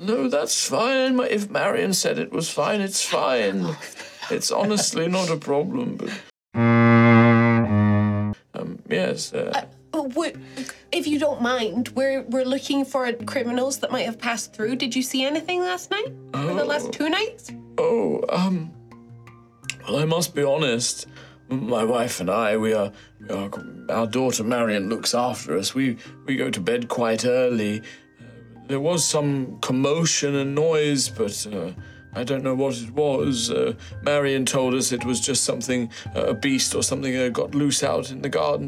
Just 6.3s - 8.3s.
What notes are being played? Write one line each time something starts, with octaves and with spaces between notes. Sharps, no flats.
A#2
G#2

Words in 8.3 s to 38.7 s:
um, yes. Uh, Oh, what, if you don't mind, we're we're looking for criminals that might have passed through. Did you see anything last night? Or the last two nights? oh, um, well, I must be honest. My wife and I, we are, we are, our daughter Marion looks after us. We we go to bed quite early. Uh, there was some commotion and noise, but uh, I don't know what it was. Uh, Marion told us it was just something, uh, a beast or something uh, got loose out in the garden.